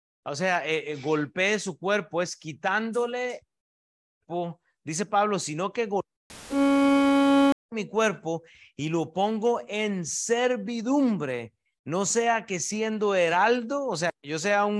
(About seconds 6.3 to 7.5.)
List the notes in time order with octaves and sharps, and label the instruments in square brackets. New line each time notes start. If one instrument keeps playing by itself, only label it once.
[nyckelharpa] C#4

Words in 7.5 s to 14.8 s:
mi cuerpo y lo pongo en servidumbre, no sea que siendo heraldo, o sea, yo sea un